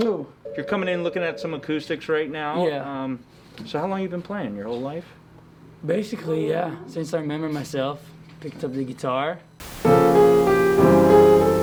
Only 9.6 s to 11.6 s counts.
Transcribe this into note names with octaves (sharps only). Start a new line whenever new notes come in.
C#3 F3 A#3 A4
G#4
G4
F#2 C#3 E3 G3 C4 G4
G#4
A4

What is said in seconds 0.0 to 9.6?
Who? You're coming in looking at some acoustics right now. Yeah. Um, so how long you been playing? Your whole life? Basically, yeah. Since I remember myself, picked up the guitar.